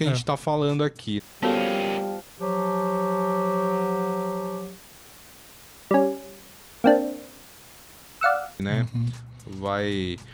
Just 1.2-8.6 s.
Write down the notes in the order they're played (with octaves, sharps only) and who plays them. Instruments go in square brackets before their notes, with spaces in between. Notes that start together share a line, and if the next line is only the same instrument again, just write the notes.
[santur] F3 F5 [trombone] G3 [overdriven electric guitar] A#3 C#4 [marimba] B3 F#4 A4
[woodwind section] F3 F#3 G4
[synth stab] G3 C#4
A#3 C4 D4
D5 F5 F#5 E6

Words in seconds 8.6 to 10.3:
né? Vai.